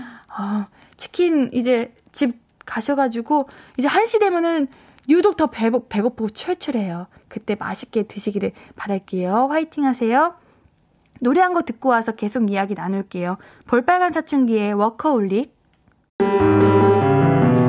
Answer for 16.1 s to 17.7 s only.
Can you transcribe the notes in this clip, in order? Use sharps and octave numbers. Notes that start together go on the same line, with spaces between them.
G3
G#2
G3
G3
C#3
E3
B2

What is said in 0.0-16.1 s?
아, 치킨 이제 집 가셔가지고 이제 1시 되면은 유독 더 배고, 배고프고 출출해요. 그때 맛있게 드시기를 바랄게요. 화이팅 하세요. 노래 한 곡 듣고 와서 계속 이야기 나눌게요. 볼빨간 사춘기의 워커홀릭.